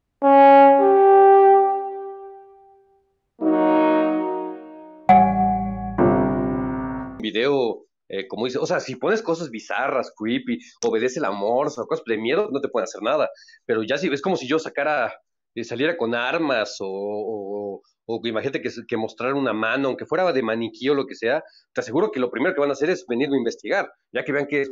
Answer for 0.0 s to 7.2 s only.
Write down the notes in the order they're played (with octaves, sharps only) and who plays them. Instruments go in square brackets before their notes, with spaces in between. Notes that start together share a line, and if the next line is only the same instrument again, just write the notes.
[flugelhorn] C#4
G4
[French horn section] F#3 A#3 D#4
[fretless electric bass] A1 G3 [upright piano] C#5 [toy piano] F#5 G#5
[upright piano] G1 C3 [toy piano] F4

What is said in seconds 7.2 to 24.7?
video, eh, como dice, o sea, si pones cosas bizarras, creepy, obedece el amor, o cosas de miedo, no te pueden hacer nada. Pero ya si es como si yo sacara, eh, saliera con armas o imagínate que, que mostrar una mano, aunque fuera de maniquí o lo que sea, te aseguro que lo primero que van a hacer es venir a investigar, ya que vean que es